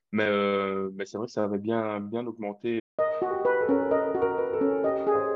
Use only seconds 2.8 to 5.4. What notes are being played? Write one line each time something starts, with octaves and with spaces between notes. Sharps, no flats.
A#4 D#5
F#4
G4
B4
A4
C#4 A#4
A4
A#4 D#5
F#4
A#4
B4
A4
C#4
G4 D#5
G#4 C#5
C5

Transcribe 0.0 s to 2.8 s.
mais, euh, mais c'est vrai que ça avait bien, bien augmenté.